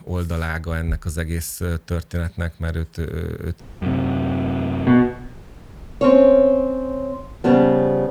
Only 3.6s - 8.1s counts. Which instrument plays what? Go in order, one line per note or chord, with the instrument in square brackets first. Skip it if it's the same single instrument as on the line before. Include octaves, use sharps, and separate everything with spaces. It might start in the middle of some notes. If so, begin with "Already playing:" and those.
[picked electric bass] F#2 C3
[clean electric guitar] B2
[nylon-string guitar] C4 C#4 C#5
C#3 F3 G3 B3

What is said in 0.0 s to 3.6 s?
oldalága ennek az egész történetnek, mert őt, őt